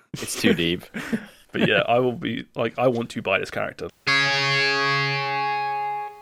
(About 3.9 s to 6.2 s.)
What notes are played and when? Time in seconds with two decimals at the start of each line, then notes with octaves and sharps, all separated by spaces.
4.07 G#4 C#5